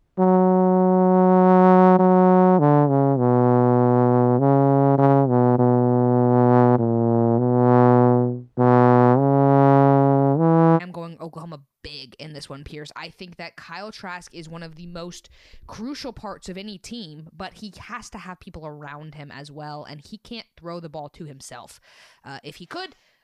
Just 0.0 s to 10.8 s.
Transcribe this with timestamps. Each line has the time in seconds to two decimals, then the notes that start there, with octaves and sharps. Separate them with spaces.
0.19 F#3
1.99 F#3
2.59 D3
2.89 C#3
3.18 B2
4.39 C#3
4.98 C#3
5.29 B2
5.59 B2
6.78 A#2
7.38 B2
8.58 B2
9.18 C#3
10.38 E3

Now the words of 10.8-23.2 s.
I'm going Oklahoma big in this one, Pierce. I think that Kyle Trask is one of the most crucial parts of any team, but he has to have people around him as well, and he can't throw the ball to himself. Uh, if he could,